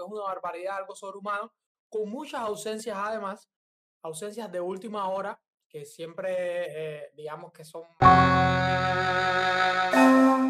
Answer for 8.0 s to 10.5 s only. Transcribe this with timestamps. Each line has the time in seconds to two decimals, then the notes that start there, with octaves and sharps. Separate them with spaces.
8.02 F2 C3 F#3 F#5 G#5 C#6
9.93 C4 E5 A5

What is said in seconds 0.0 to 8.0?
es una barbaridad, algo sobrehumano, con muchas ausencias además, ausencias de última hora, que siempre, eh, digamos que son